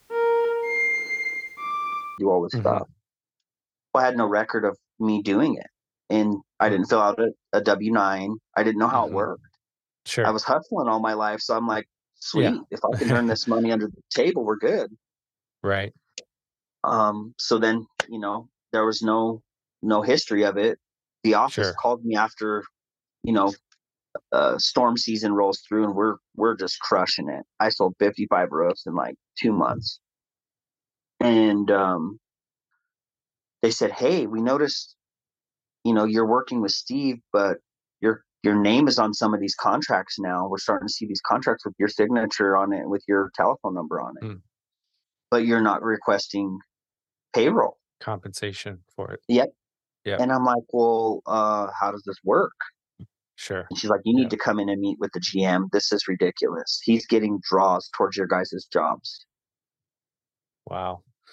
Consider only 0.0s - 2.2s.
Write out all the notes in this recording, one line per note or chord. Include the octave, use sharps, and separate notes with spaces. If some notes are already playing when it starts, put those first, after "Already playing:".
A#4
C7
D6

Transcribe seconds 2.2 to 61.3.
do all this Mhm. stuff. Well, I had no record of me doing it. And I didn't fill out a, a W 9. I didn't know how Mhm. it worked. sure I was hustling all my life. So I'm like, sweet, Yeah. if I can earn this money under the table, we're good. right Um, so then, you know, there was no no history of it. The office Sure. called me after, you know, uh, storm season rolls through and we're we're just crushing it. I sold 55 roofs in like two months, and um, they said, "Hey, we noticed, you know, you're working with Steve, but your your name is on some of these contracts now. We're starting to see these contracts with your signature on it, with your telephone number on it, Hmm. but you're not requesting payroll." compensation for it Yep. Yeah. And I'm like, well, uh, how does this work? Sure And she's like, you need Yeah. to come in and meet with the GM. This is ridiculous. He's getting draws towards your guys' jobs. wow